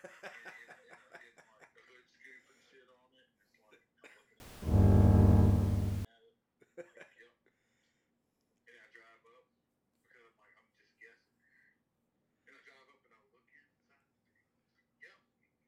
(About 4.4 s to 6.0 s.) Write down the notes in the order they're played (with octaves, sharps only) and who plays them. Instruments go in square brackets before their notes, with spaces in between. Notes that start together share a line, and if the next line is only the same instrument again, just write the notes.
[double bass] G1 D#2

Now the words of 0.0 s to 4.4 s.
and, and, and like the hood scoop and shit on it, it's like, I'm looking